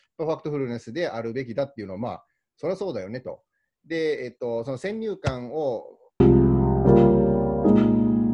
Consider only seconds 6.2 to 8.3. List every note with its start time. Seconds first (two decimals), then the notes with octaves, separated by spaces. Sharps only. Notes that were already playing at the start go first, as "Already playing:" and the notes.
Already playing: C2 C3 F3 G#3
6.85 C#3 G3 A#3 F4
7.64 A#2 G#3 D#4 G#4